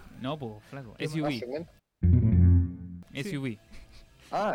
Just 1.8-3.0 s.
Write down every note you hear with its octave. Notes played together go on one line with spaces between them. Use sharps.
F2
B2
A2
F2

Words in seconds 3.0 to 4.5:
SUV. Ah,